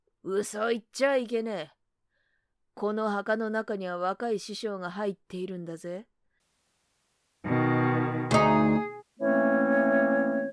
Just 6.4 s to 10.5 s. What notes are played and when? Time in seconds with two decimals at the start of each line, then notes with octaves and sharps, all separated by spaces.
7.46 B2 D#3
8.31 D2 D#4 G#4
9.20 E3 A3 A#3 C4 C#4 C#5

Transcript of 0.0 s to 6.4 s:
嘘言っちゃいけねえ。この墓の中には若い師匠が入っているんだぜ。